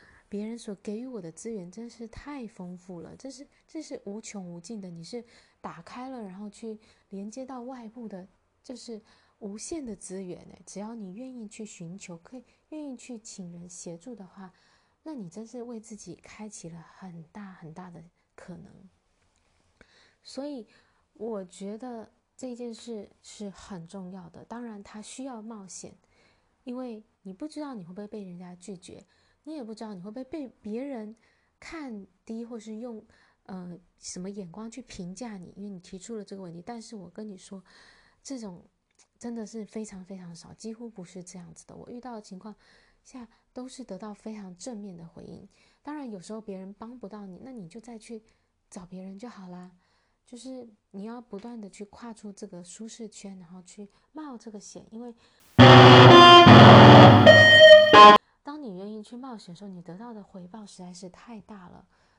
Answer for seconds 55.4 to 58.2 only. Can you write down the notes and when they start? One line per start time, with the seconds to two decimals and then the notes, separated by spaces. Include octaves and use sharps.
55.59 B2 C4
56.11 F4
56.47 G#2 B2
57.27 D#5
57.94 G#4 C6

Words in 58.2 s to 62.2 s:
当你愿意去冒险的时候，你得到的回报实在是太大了。